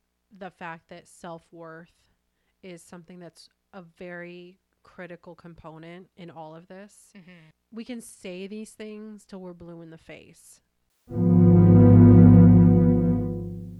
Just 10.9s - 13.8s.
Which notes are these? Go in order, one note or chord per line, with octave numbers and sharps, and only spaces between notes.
G#1 F3 B3